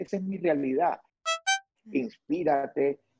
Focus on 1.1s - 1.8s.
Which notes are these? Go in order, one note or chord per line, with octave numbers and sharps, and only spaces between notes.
E5
G5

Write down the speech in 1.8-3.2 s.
Inspírate,